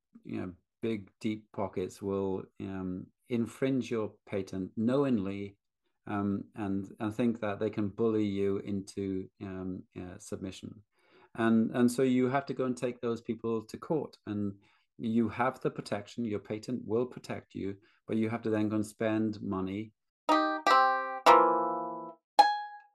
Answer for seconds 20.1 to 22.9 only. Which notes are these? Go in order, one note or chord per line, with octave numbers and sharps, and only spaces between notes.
D#4 G4
C4 G4
E3 F3 A#3
G#5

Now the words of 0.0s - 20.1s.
you know big deep pockets will um, infringe your patent knowingly um, and and think that they can bully you into um, submission. And and so you have to go and take those people to court. And you have the protection. Your patent will protect you but you have to then go and spend money